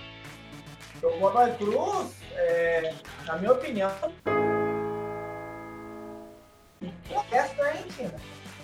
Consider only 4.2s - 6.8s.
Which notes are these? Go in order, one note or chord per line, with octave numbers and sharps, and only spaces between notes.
A1 G#4 D#6